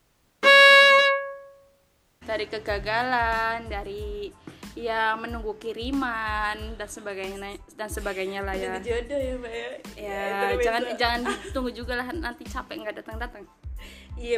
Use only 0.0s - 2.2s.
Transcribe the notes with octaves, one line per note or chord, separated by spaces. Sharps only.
C#5